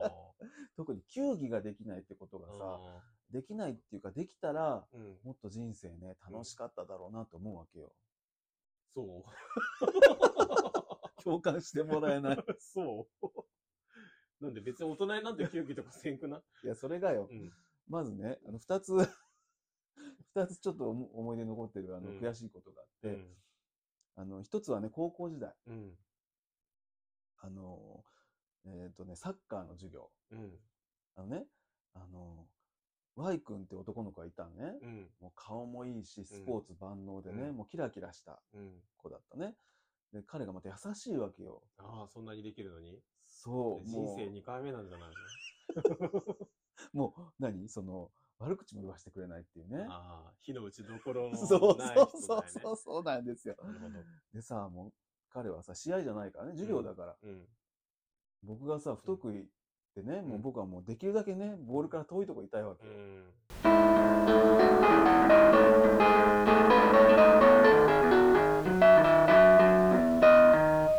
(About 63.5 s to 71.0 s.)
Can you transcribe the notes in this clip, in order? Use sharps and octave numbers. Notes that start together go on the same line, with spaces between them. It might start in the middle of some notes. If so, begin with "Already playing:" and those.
G#2 E4
G#2
A3
G#2 F#4
G#4
E3
F#5
G#2
D#5
A3 C#5
G#2
G#4
G#2
A3 G#4
B4
G#2
C#5
A3
D#5
E2 C#5
A4
D#3
G#4
E2
F#4
D#3 G#4
F#3
E5
D#3
E5
F#3 E5
F#3
E2
E2 D#5
D#3